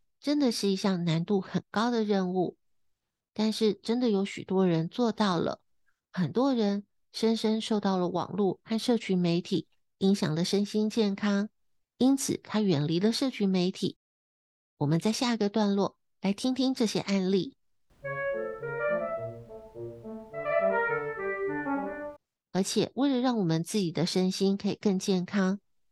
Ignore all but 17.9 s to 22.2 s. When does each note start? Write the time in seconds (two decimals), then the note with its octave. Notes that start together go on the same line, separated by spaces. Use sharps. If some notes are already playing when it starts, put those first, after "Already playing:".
18.03 C#3 C#5
18.32 F3 A3 A4
18.60 C#3 A#4
18.80 D5
18.89 F3 A3
18.99 E5
19.18 A#2
19.46 A3
19.75 A#2
20.04 A3
20.32 D3 E5
20.45 D5
20.51 E5
20.61 G3
20.70 A#4
20.89 D3 A4
21.18 G3 G4
21.46 D3 D4
21.66 C#4
21.75 G3
21.84 D4